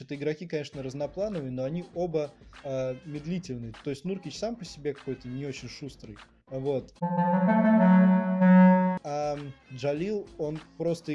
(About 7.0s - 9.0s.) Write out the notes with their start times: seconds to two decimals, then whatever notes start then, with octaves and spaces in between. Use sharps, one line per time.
7.02 F3
7.17 F3
7.32 F#3
7.47 A3
7.64 A3
7.79 F#3
8.41 F#3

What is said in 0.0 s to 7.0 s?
это игроки, конечно, разноплановые, но они оба э, медлительные. То есть Нуркич сам по себе какой-то не очень шустрый. Вот.